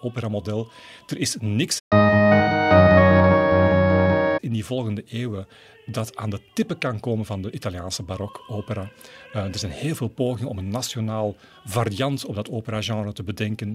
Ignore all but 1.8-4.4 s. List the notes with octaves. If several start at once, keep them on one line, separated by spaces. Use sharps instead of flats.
G#2 D#5
G#2
D#3 F#5
D#3
F#2 D#5
F#2
C#5
D#3
C#5
D#3
F#2
F#2
D#3
D#3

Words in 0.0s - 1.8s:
operamodel. Er is niks